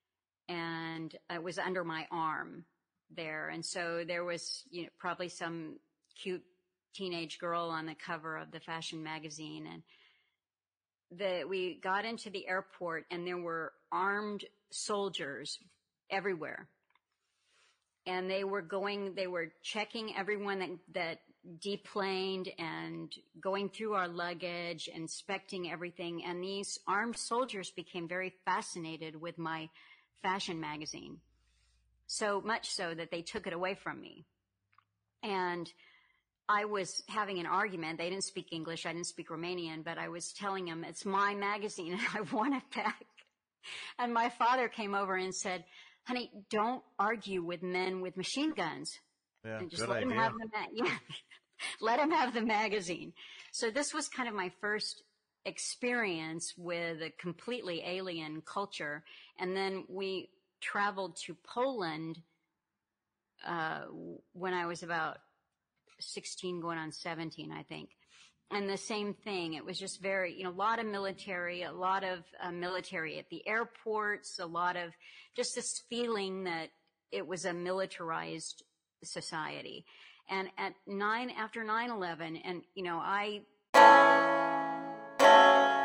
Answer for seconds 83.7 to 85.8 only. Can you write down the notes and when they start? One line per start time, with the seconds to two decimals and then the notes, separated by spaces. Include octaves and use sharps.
83.74 C#3 E3 A3 C#4
85.19 C#3 F#3 A3 C#4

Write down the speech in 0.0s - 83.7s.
And it was under my arm there. And so there was you know probably some cute teenage girl on the cover of the fashion magazine. And the we got into the airport and there were armed soldiers everywhere and they were going they were checking everyone that that deplaned and going through our luggage inspecting everything and these armed soldiers became very fascinated with my fashion magazine so much so that they took it away from me and I was having an argument. They didn't speak English. I didn't speak Romanian, but I was telling them it's my magazine and I want it back. And my father came over and said, honey, don't argue with men with machine guns. Yeah. And just Good let him idea. have the ma- yeah. let him have the magazine. So this was kind of my first experience with a completely alien culture. And then we traveled to Poland, uh, when I was about 16 going on 17, I think. And the same thing. It was just very, you know, a lot of military, a lot of uh, military at the airports, a lot of just this feeling that it was a militarized society. And at nine, after 9-11, and, you know, I,